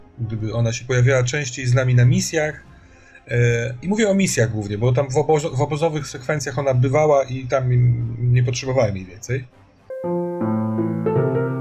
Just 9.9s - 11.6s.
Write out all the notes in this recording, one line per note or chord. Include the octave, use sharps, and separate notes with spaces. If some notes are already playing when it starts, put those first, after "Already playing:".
Already playing: C5
F3
A2
E3
A4
C3 A#4
A#4